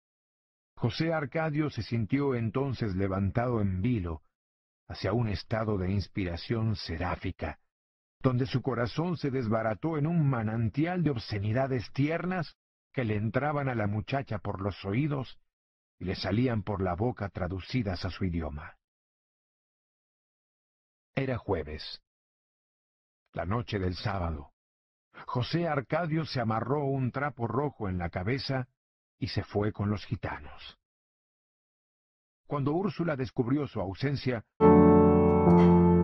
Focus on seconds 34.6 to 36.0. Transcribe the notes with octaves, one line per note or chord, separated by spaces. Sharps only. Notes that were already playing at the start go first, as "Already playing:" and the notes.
Already playing: F2 D3 F#3 A3 A4
F2 F3